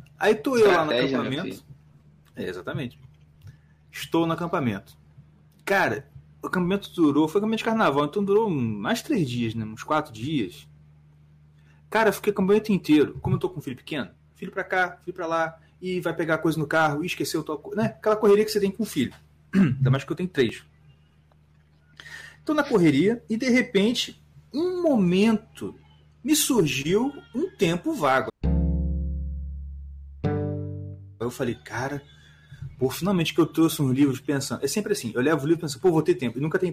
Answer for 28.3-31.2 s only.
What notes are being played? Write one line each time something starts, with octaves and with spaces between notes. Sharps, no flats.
C#2 D#3 F3
G2 D3 G3